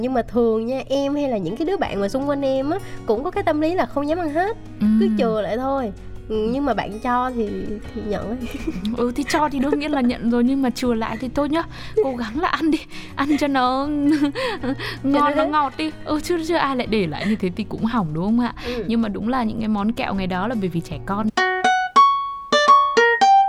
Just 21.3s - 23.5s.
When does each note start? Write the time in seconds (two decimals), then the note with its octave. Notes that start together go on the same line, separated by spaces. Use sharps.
21.37 F#4
21.64 F#5
21.96 C#6
22.52 D5
22.68 C#6
22.97 A#4
23.21 G5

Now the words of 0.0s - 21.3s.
Nhưng mà thường nha em hay là những cái đứa bạn mà xung quanh em á cũng có cái tâm lý là không dám ăn hết. Ừ. cứ chừa lại thôi nhưng mà bạn cho thì thì nhận ừ thì cho thì đương nhiên là nhận rồi nhưng mà chừa lại thì thôi nhá. Cố gắng là ăn đi ăn cho nó ngon nó ngọt đi. Ừ chứ chưa ai lại để lại như thế thì cũng hỏng đúng không ạ? Ừ. nhưng mà đúng là những cái món kẹo ngày đó là bởi vì trẻ con